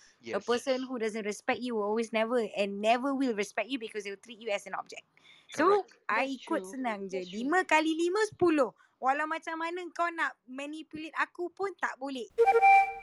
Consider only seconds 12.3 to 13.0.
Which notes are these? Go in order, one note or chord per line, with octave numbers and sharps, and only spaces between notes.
A#4
G5
A#4
G5